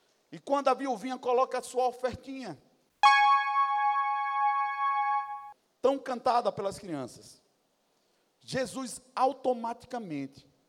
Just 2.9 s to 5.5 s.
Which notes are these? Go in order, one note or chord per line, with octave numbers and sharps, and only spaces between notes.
G#5 C#6